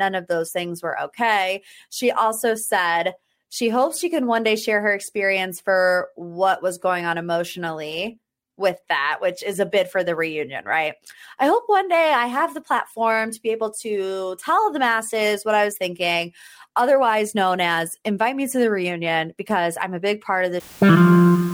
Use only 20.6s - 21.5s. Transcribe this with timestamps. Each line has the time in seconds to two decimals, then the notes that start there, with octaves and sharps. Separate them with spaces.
20.82 G3
20.89 E3
20.97 F3